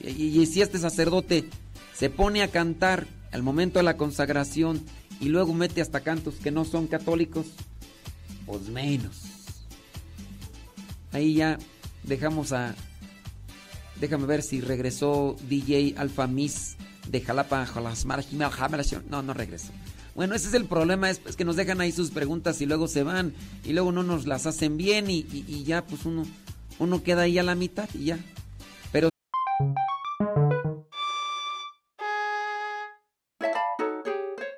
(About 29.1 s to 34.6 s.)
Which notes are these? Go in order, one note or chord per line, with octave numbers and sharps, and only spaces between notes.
C6
G5
C#3
G5
C#6
D6
G#3
D3
B4
D#3
D6
G#4
E4 C#5 E5 A5
D5 F5 A5 B5
D#4 F#4 A4 C#5
G4 G#4 C#5
C5 C#5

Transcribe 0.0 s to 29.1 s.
y, si este sacerdote se pone a cantar al momento de la consagración y luego mete hasta cantos que no son católicos, pues menos. Ahí ya dejamos a Déjame ver si regresó DJ Alfa Miss de Jalapa. No, no regresó. Bueno, ese es el problema, es, que nos dejan ahí sus preguntas y luego se van y luego no nos las hacen bien y, ya pues uno, uno queda ahí a la mitad y ya. Pero